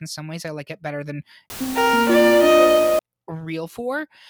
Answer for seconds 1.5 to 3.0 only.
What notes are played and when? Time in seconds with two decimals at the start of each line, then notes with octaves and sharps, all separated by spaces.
1.60 C4
1.76 A#4 G5
1.93 A#3
2.09 F4 D5
2.26 F4
2.43 D4 D#5
2.60 C5
2.76 C5